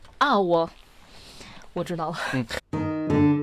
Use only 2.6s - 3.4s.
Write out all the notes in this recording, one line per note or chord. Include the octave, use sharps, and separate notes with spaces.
D#3
D3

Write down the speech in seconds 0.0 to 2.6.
啊，我我知道了，嗯，